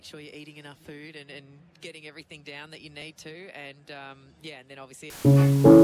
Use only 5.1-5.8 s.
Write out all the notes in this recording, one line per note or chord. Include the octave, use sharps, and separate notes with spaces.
C#3
E3 C#4 A4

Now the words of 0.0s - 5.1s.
sure you're eating enough food and, and getting everything down that you need to. And um, yeah, and then obviously